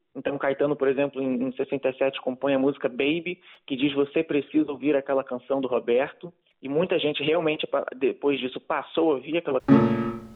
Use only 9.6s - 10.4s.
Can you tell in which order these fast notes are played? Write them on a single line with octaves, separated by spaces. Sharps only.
C#3 A3 A#2